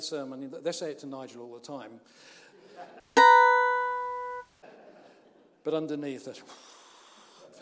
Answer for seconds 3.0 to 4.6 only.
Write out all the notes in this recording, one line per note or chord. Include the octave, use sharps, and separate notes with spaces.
B4 A#5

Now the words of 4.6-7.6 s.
But underneath it,